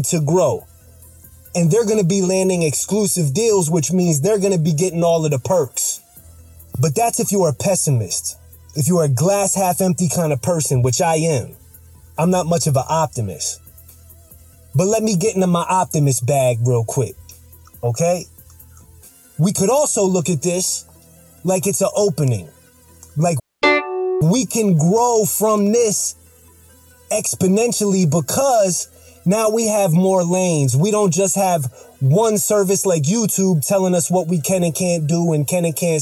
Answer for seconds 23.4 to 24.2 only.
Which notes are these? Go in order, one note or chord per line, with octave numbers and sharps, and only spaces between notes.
D4 F#4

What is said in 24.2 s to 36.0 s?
we can grow from this exponentially because now we have more lanes. We don't just have one service like YouTube telling us what we can and can't do and can and can't